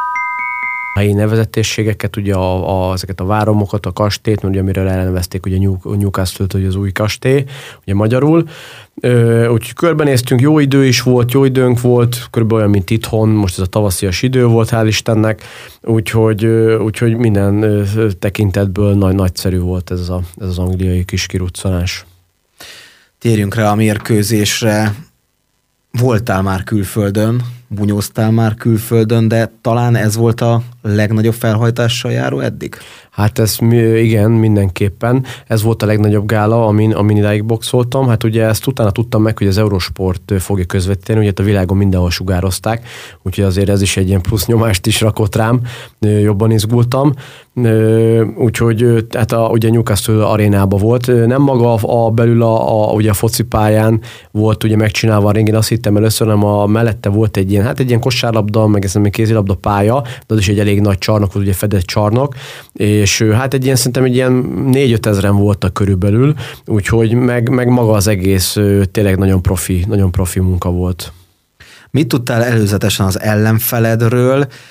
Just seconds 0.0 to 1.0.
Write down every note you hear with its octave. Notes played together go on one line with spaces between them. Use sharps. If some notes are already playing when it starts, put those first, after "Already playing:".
Already playing: B5 D#6 G6
C7
C#7
C7